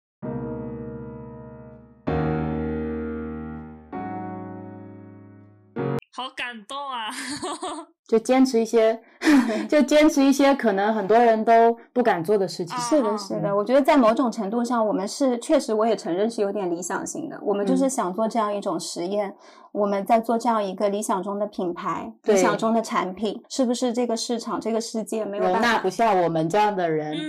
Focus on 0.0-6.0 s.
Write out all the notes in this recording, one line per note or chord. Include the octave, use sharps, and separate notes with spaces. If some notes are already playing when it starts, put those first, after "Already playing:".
C#2 B2 A#3 D#4
D#2 D#3 A#3 C#4 F#4
G#2 F#3 C#4 F#4
C#3 F#3 A#3